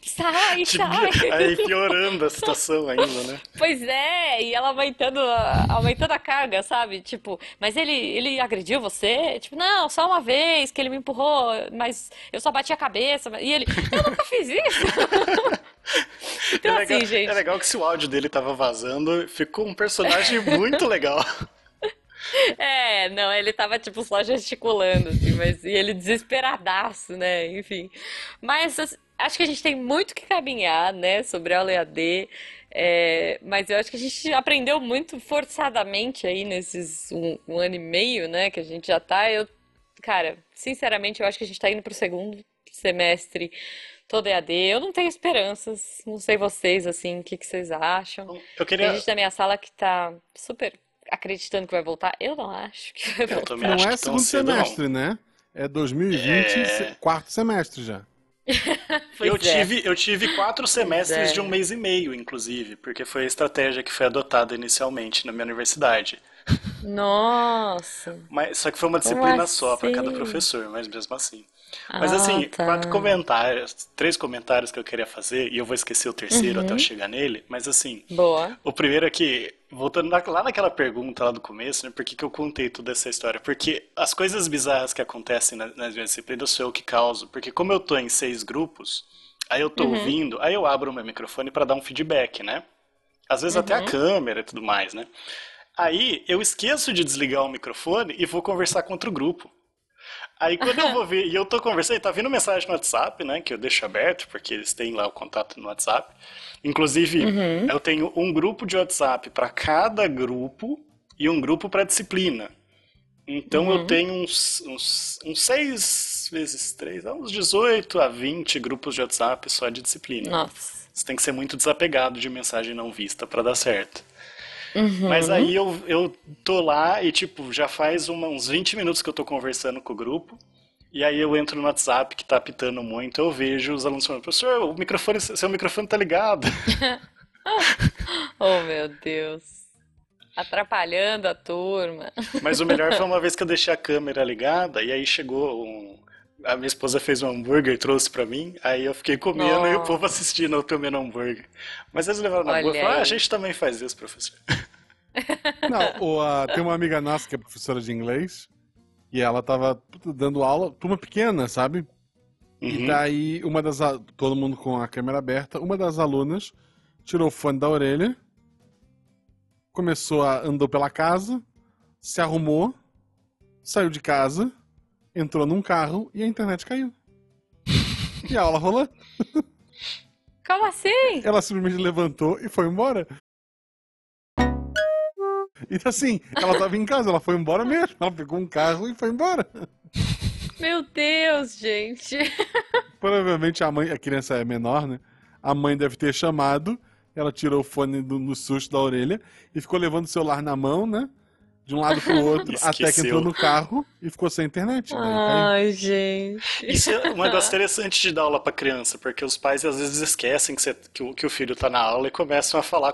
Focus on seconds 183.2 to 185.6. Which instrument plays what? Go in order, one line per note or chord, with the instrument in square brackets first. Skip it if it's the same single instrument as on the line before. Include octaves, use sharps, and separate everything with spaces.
[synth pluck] C#2 B3 A#6
[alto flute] D#5 [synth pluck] F#6 G#6
[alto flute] G4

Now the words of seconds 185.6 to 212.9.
E assim, ela tava em casa, ela foi embora mesmo. Ela pegou um carro e foi embora. Meu Deus, gente. Provavelmente a mãe, a criança é menor, né? A mãe deve ter chamado, ela tirou o fone do, no susto da orelha e ficou levando o celular na mão, né? De um lado pro outro, até que entrou no carro e ficou sem internet. Né? Ai, gente. Isso é um negócio interessante de dar aula pra criança, porque os pais às vezes esquecem que, você, que, o, que o filho tá na aula e começam a falar